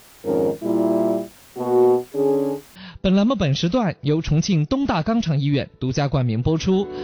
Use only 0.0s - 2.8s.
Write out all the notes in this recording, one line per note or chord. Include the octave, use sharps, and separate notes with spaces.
F2 G#2 D#3 C#4 A#4
A#2 G3 E4
B2 A#3 F#4
D3 C#4 G#4